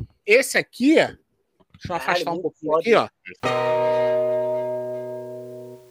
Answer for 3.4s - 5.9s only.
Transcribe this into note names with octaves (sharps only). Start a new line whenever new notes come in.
B2 A#4 D#5